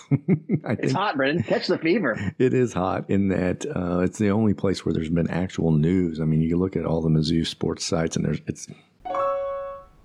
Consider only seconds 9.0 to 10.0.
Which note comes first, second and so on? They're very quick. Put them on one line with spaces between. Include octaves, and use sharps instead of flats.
F#5 C#5 C#6 E6